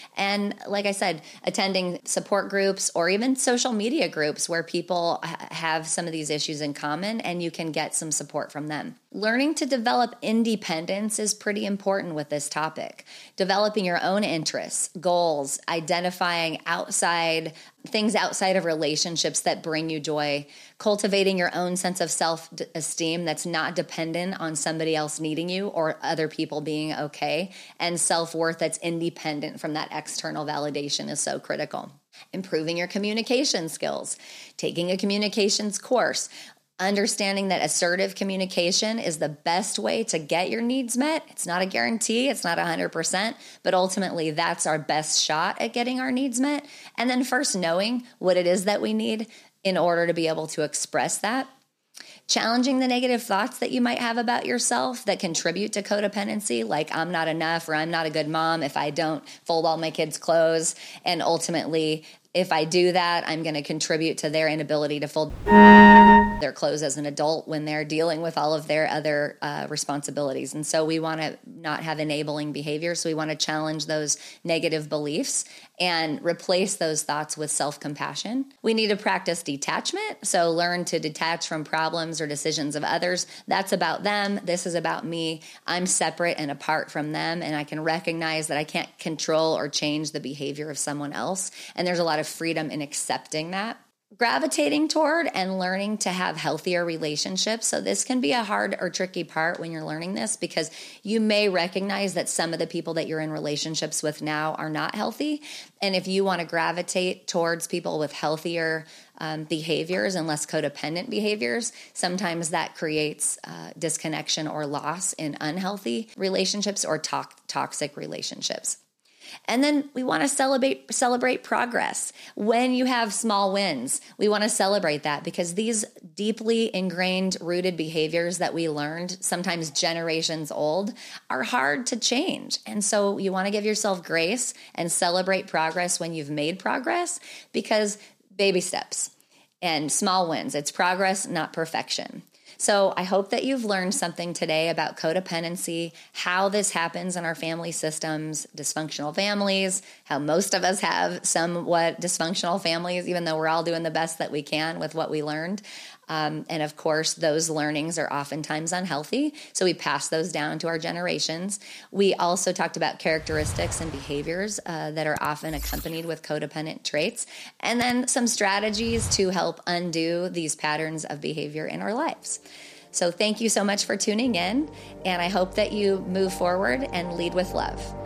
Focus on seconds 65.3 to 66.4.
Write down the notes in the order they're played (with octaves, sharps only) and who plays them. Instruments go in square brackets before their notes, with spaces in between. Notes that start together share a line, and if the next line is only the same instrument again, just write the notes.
[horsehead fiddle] G#3 A#5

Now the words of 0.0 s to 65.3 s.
And like i said attending support groups or even social media groups where people have some of these issues in common and you can get some support from them Learning to develop independence is pretty important with this topic. Developing your own interests, goals, identifying outside things outside of relationships that bring you joy, cultivating your own sense of self esteem that's not dependent on somebody else needing you or other people being okay, and self worth that's independent from that external validation is so critical improving your communication skills, taking a communications course, understanding that assertive communication is the best way to get your needs met. It's not a guarantee, it's not 100%, but ultimately that's our best shot at getting our needs met. And then first knowing what it is that we need in order to be able to express that. Challenging the negative thoughts that you might have about yourself that contribute to codependency, like I'm not enough or I'm not a good mom if I don't fold all my kids' clothes. And ultimately, if I do that, I'm going to contribute to their inability to fold